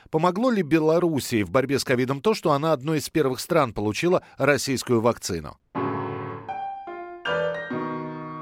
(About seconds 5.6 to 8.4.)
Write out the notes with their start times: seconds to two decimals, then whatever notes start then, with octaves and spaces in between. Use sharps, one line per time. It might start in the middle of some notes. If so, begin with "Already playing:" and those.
5.75 G1 F#2 A2 C#3 F#3
6.49 G5
6.87 F4
7.25 E1 B4 D5 F6 G6 F7
7.54 A#6
7.70 B2 D#3